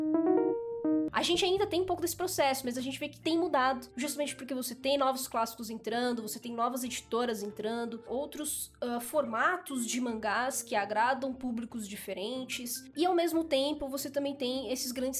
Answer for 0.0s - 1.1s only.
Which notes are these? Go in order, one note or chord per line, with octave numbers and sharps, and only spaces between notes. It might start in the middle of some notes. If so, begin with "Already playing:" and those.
Already playing: D#4
E4
F#4
A#4
D#4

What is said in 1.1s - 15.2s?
A gente ainda tem um pouco desse processo, mas a gente vê que tem mudado, justamente porque você tem novos clássicos entrando, você tem novas editoras entrando, outros uh, formatos de mangás que agradam públicos diferentes, e ao mesmo tempo você também tem esses grandes